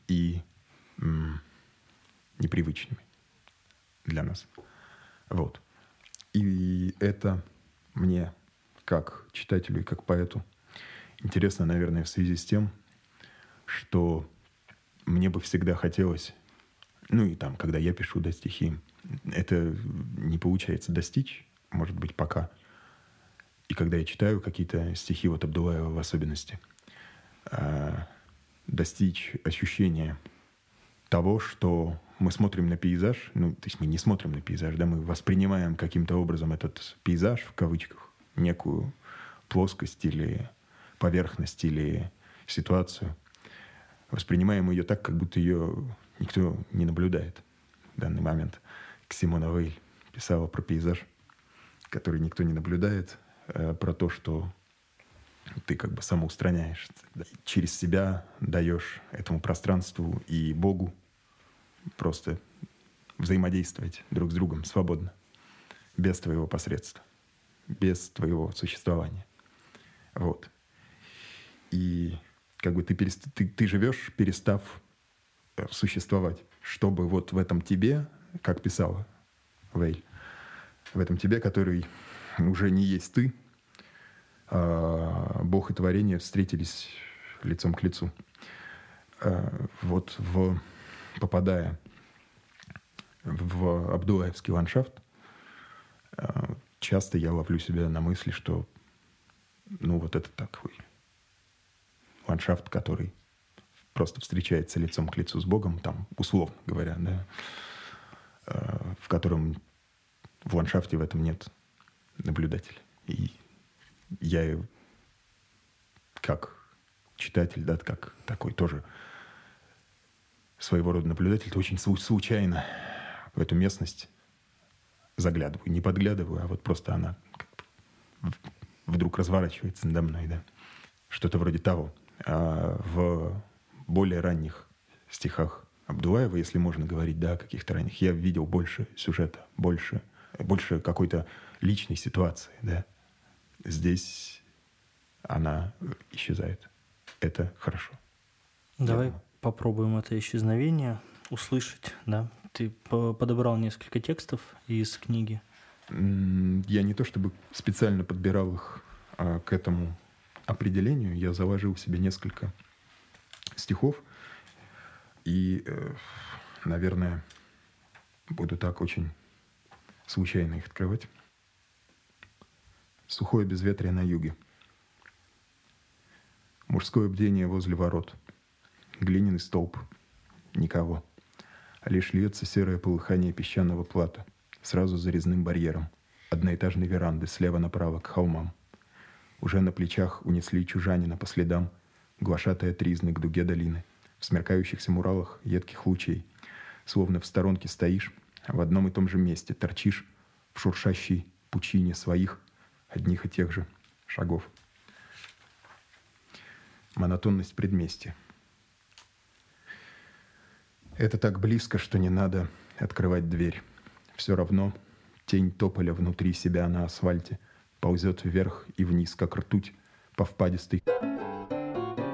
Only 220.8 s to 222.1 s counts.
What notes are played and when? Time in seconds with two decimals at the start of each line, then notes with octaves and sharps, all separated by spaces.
220.87 G#4 B4 C5 F5 F#5
221.01 A3 C#4
221.17 G2 G#4 A4 G5
221.50 D3 C4 D4
221.74 A2 F4 F#4
221.97 C#3 F3 C#4 D4 G4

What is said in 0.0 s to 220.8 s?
и м, непривычными для нас. Вот. И это мне, как читателю и как поэту, интересно, наверное, в связи с тем, что мне бы всегда хотелось, ну и там, когда я пишу да, стихи, это не получается достичь, может быть, пока. И когда я читаю какие-то стихи, вот Абдулаева в особенности, э, достичь ощущения того, что мы смотрим на пейзаж, ну, то есть мы не смотрим на пейзаж, да, мы воспринимаем каким-то образом этот пейзаж, в кавычках, некую плоскость или поверхность или ситуацию, воспринимаем ее так, как будто ее никто не наблюдает в данный момент. Ксимона Вейль писала про пейзаж, который никто не наблюдает, э, про то, что ты как бы самоустраняешься. Через себя даешь этому пространству и Богу просто взаимодействовать друг с другом свободно, без твоего посредства, без твоего существования. Вот. И как бы ты, перест... ты, ты живешь, перестав э, существовать, чтобы вот в этом тебе, как писала Вейль, в этом тебе, который уже не есть ты, Бог и творение встретились лицом к лицу. А вот в, попадая в Абдулаевский ландшафт, а, часто я ловлю себя на мысли, что ну вот это такой ландшафт, который просто встречается лицом к лицу с Богом, там, условно говоря, да, а, в котором в ландшафте в этом нет наблюдателя. И я как читатель, да, как такой тоже своего рода наблюдатель, то очень случайно в эту местность заглядываю. Не подглядываю, а вот просто она вдруг разворачивается надо мной, да. Что-то вроде того. А в более ранних стихах Абдулаева, если можно говорить, да, о каких-то ранних, я видел больше сюжета, больше, больше какой-то личной ситуации, да. Здесь она исчезает. Это хорошо. Давай Я... попробуем это исчезновение услышать, да. Ты подобрал несколько текстов из книги. Я не то чтобы специально подбирал их а, к этому определению, я заложил себе несколько стихов и, э, наверное, буду так очень случайно их открывать. Сухое безветрие на юге. Мужское бдение возле ворот. Глиняный столб. Никого. Лишь льется серое полыхание песчаного плата. Сразу за резным барьером. Одноэтажной веранды слева направо к холмам. Уже на плечах унесли чужанина по следам, глашатая тризны к дуге долины. В смеркающихся муралах едких лучей. Словно в сторонке стоишь, а в одном и том же месте торчишь в шуршащей пучине своих одних и тех же шагов. Монотонность предместья. Это так близко, что не надо открывать дверь. Все равно тень тополя внутри себя на асфальте ползет вверх и вниз, как ртуть по впадистой